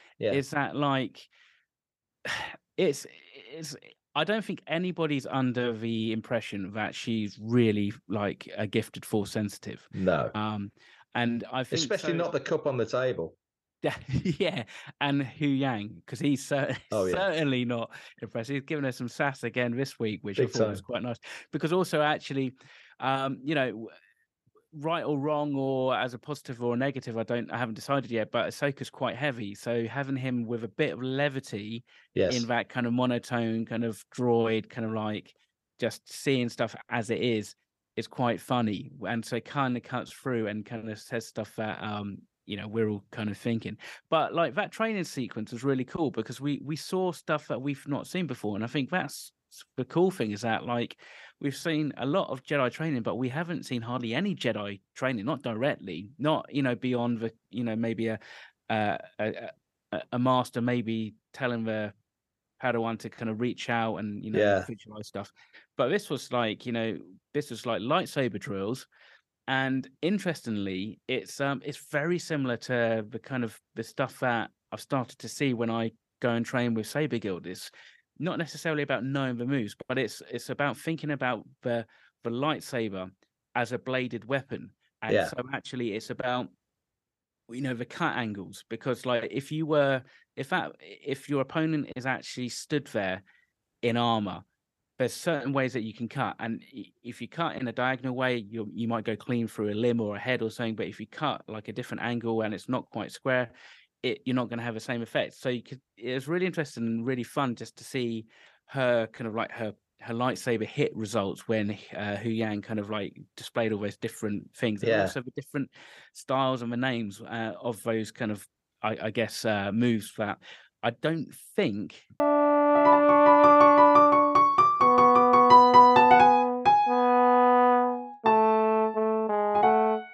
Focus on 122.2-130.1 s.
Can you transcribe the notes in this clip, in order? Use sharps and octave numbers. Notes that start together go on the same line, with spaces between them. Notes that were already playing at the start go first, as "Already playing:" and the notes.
Already playing: D4 E5
E5
B5
A5
C#6
B5
D6
C#6
B5
D6
C#6
C#6
D6
B3 C#6
C#6
D6
C#6
B5
B5
A5
F#5
G#5
G#5
B3
A3 A5
A3
G#3
G#5
A3 F#5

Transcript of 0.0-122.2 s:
Yeah. is that like it's it's I don't think anybody's under the impression that she's really like a gifted force sensitive. No, Um and I think especially so- not the cup on the table. yeah, and Huyang because he's cer- Oh, yeah. certainly not impressed. He's given us some sass again this week, which I Big thought was quite nice. Because also, actually, um, you know, right or wrong, or as a positive or a negative, I don't, I haven't decided yet. But Ahsoka's quite heavy, so having him with a bit of levity Yes, in that kind of monotone, kind of droid, kind of like just seeing stuff as it is, is quite funny. And so kind of cuts through and kind of says stuff that um, you know, we're all kind of thinking. But like that training sequence was really cool because we we saw stuff that we've not seen before. And I think that's the cool thing is that like we've seen a lot of Jedi training, but we haven't seen hardly any Jedi training, not directly, not you know beyond the you know maybe a uh, a, a, master maybe telling the Padawan to kind of reach out and you know Yeah. visualize stuff. But this was like you know this was like lightsaber drills, and interestingly, it's um it's very similar to the kind of the stuff that I've started to see when I go and train with Saber Guild. It's not necessarily about knowing the moves, but it's it's about thinking about the the lightsaber as a bladed weapon. And Yeah. so actually it's about you know the cut angles because like if you were if that if your opponent is actually stood there in armor there's certain ways that you can cut and if you cut in a diagonal way you you might go clean through a limb or a head or something but if you cut like a different angle and it's not quite square it you're not going to have the same effect so you could it was really interesting and really fun just to see her kind of like her her lightsaber hit results when uh, Huyang kind of like displayed all those different things and Yeah. also the different styles and the names uh, of those kind of I, I guess uh, moves that I don't think